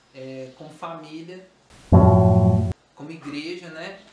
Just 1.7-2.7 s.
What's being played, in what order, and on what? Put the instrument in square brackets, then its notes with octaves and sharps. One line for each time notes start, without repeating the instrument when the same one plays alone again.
[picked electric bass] F#2 A2 F3 F#3